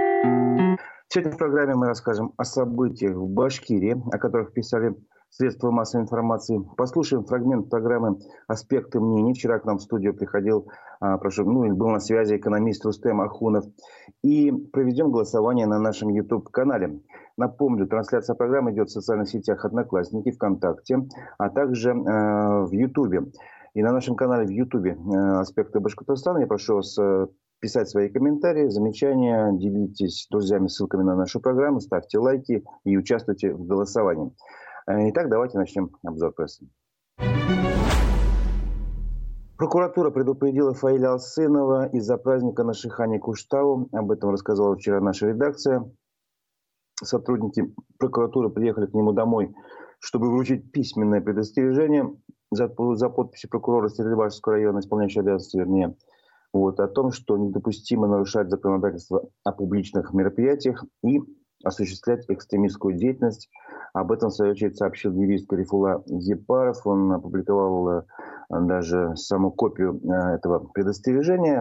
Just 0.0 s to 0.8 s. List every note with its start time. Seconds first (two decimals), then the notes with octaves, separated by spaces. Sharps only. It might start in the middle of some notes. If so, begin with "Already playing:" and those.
Already playing: F4 G4
0.24 B2
0.59 F#3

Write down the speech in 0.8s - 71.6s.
Сегодня в программе мы расскажем о событиях в Башкирии, о которых писали средства массовой информации. Послушаем фрагмент программы «Аспекты мнений». Вчера к нам в студию приходил, а, прошу, ну, был на связи экономист Рустем Ахунов. И проведем голосование на нашем YouTube-канале. Напомню, трансляция программы идет в социальных сетях «Одноклассники», ВКонтакте, а также э, в YouTube. И на нашем канале в YouTube э, «Аспекты Башкортостана» я прошу вас э, писать свои комментарии, замечания, делитесь с друзьями ссылками на нашу программу, ставьте лайки и участвуйте в голосовании. Э, итак, давайте начнем обзор прессы. Прокуратура предупредила Фаиля Алсынова из-за праздника на Шихане Куштау. Об этом рассказала вчера наша редакция. Сотрудники прокуратуры приехали к нему домой, чтобы вручить письменное предостережение за, за подписью прокурора Стерлибашского района, исполняющего обязанности, вернее, вот, о том, что недопустимо нарушать законодательство о публичных мероприятиях и осуществлять экстремистскую деятельность. Об этом, в свою очередь, сообщил юрист Карифула Епаров. Он опубликовал э, даже саму копию э, этого предостережения.